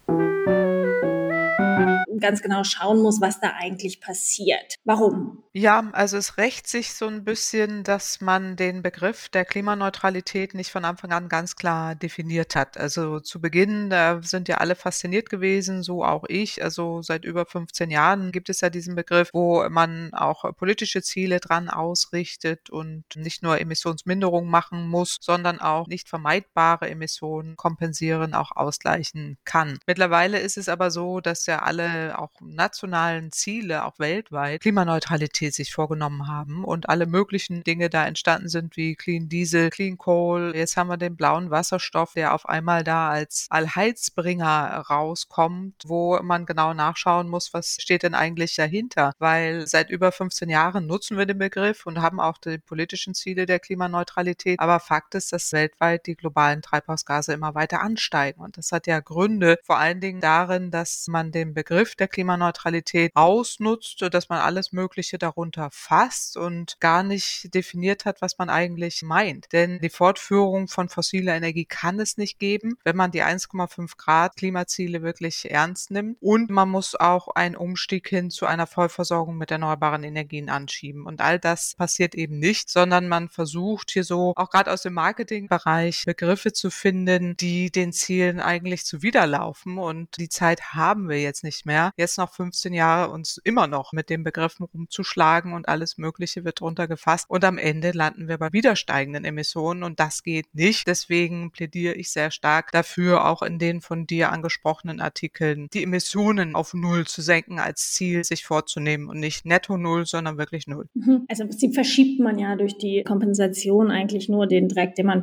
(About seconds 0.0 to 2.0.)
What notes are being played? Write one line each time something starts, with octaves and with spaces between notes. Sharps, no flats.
E3
G4
F#3 D5
C#5
B4
E3 C#5
E5
G3 F#5
F#3 G5
F#5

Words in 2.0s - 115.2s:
ganz genau schauen muss, was da eigentlich passiert. Warum? Ja, also es rächt sich so ein bisschen, dass man den Begriff der Klimaneutralität nicht von Anfang an ganz klar definiert hat. Also zu Beginn, sind ja alle fasziniert gewesen, so auch ich. Also seit über 15 Jahren gibt es ja diesen Begriff, wo man auch politische Ziele dran ausrichtet und und nicht nur Emissionsminderung machen muss, sondern auch nicht vermeidbare Emissionen kompensieren, auch ausgleichen kann. Mittlerweile ist es aber so, dass ja alle auch nationalen Ziele, auch weltweit, Klimaneutralität sich vorgenommen haben und alle möglichen Dinge da entstanden sind, wie Clean Diesel, Clean Coal. Jetzt haben wir den blauen Wasserstoff, der auf einmal da als Allheilsbringer rauskommt, wo man genau nachschauen muss, was steht denn eigentlich dahinter? Weil seit über 15 Jahren nutzen wir den Begriff und haben auch die politischen Ziele der Klimaneutralität. Aber Fakt ist, dass weltweit die globalen Treibhausgase immer weiter ansteigen. Und das hat ja Gründe vor allen Dingen darin, dass man den Begriff der Klimaneutralität ausnutzt, dass man alles Mögliche darunter fasst und gar nicht definiert hat, was man eigentlich meint. Denn die Fortführung von fossiler Energie kann es nicht geben, wenn man die 1,5 Grad Klimaziele wirklich ernst nimmt. Und man muss auch einen Umstieg hin zu einer Vollversorgung mit erneuerbaren Energien anschieben. Und all das passiert eben nicht, sondern man versucht hier so auch gerade aus dem Marketingbereich Begriffe zu finden, die den Zielen eigentlich zuwiderlaufen. Und die Zeit haben wir jetzt nicht mehr. Jetzt noch 15 Jahre uns immer noch mit den Begriffen rumzuschlagen und alles Mögliche wird drunter gefasst. Und am Ende landen wir bei wieder steigenden Emissionen und das geht nicht. Deswegen plädiere ich sehr stark dafür, auch in den von dir angesprochenen Artikeln die Emissionen auf Null zu senken als Ziel sich vorzunehmen und nicht netto Null, sondern wirklich Null. Mhm. Also im Prinzip verschiebt man ja durch die Kompensation eigentlich nur den Dreck, den man